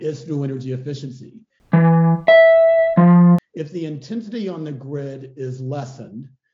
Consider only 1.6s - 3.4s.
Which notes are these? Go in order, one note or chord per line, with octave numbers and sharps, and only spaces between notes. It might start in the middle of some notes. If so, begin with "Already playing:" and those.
E3
E5
F3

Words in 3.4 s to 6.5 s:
If the intensity on the grid is lessened,